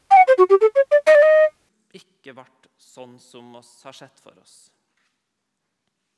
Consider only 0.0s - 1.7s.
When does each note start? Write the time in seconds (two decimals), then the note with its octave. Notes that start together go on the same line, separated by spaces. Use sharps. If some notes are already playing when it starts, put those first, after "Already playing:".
0.11 G5
0.17 F#5
0.28 C5
0.38 F#4
0.50 G4
0.61 A4
0.76 C#5
0.91 D5
1.07 D#5
1.15 D5
1.22 D#5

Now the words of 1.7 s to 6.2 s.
ikke ble sånn som oss har sett for oss.